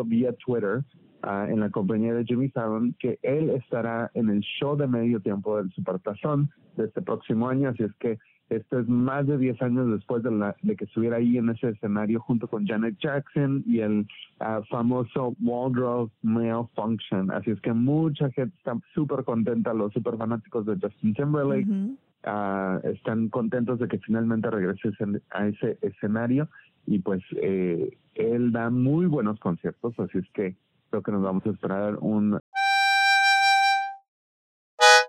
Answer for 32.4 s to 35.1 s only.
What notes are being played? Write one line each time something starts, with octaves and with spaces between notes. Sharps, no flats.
G5
B4 D#5 G#5